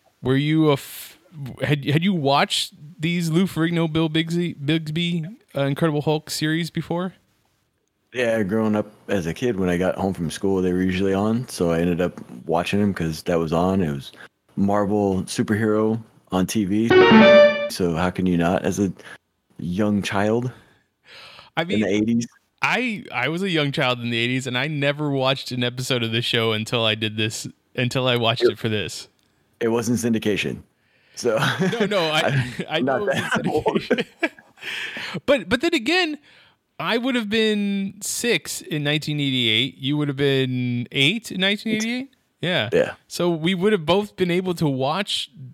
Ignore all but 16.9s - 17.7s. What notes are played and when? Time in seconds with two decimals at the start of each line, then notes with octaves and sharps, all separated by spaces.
16.91 F#4
17.01 A#4
17.11 A3
17.21 D5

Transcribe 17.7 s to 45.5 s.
So how can you not, as a young child I mean, in the 80s? I I was a young child in the 80s and I never watched an episode of the show until I did this until I watched it for this. It wasn't syndication. So No, no, I I, not know that syndication. but but then again, I would have been 6 in 1988. You would have been 8 in 1988? Yeah. Yeah. So we would have both been able to watch